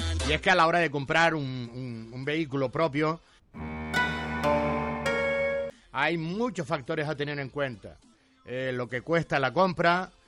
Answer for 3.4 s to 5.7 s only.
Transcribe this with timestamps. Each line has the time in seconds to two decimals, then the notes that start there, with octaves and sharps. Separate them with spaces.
3.55 D#2
3.94 B4 F#5
4.44 D3
5.06 A#4 C#5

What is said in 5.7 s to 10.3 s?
hay muchos factores a tener en cuenta. Eh, lo que cuesta la compra,